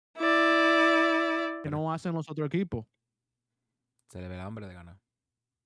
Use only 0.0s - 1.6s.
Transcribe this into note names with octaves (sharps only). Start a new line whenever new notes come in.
E4 D5